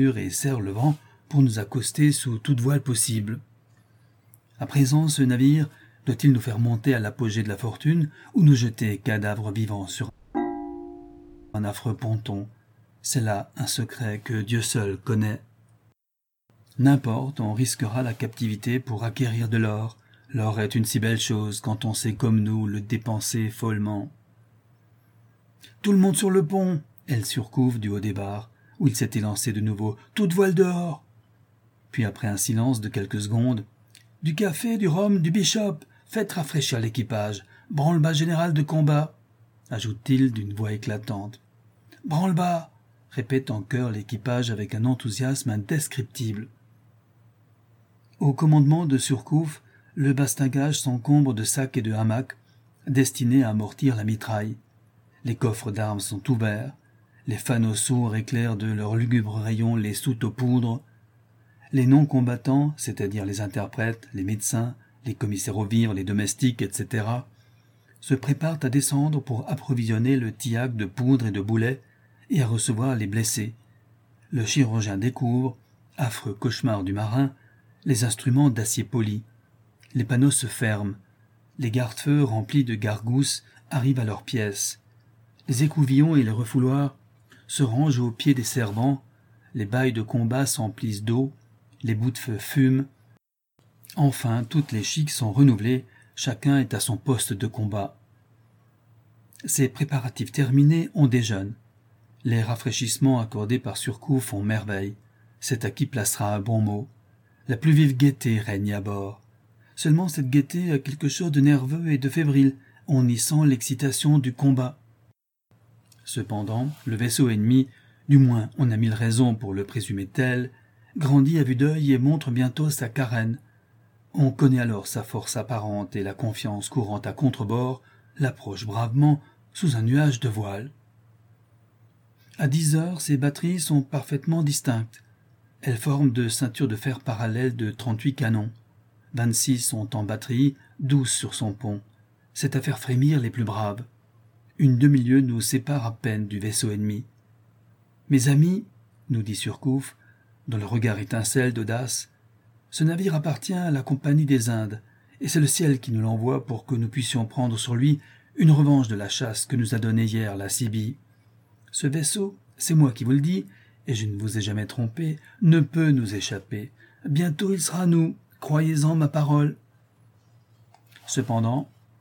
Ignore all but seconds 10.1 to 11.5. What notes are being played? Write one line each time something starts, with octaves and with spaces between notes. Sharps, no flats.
D4 F4 F5